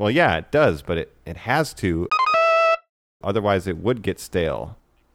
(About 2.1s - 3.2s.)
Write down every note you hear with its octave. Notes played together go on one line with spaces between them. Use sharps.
D#6
C6
D#6
E5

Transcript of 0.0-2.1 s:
Well, yeah, it does, but it, it has to.